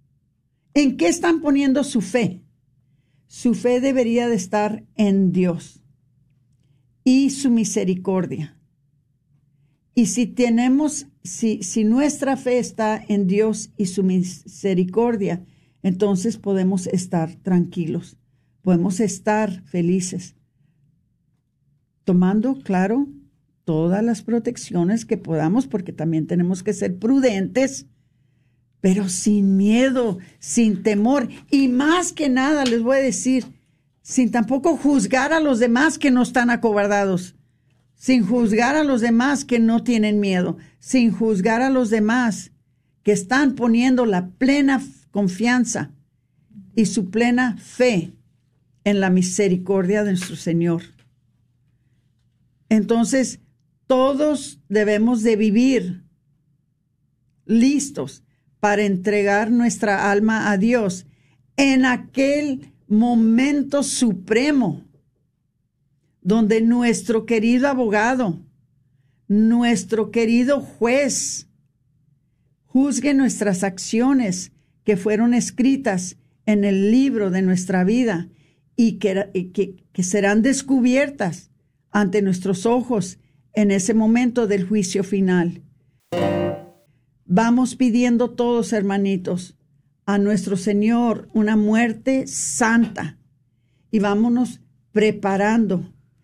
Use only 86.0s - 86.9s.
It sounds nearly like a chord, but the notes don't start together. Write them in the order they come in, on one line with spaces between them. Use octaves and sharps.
F3 G2 D#3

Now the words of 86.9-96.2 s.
Vamos pidiendo todos, hermanitos, a nuestro Señor una muerte santa y vámonos preparando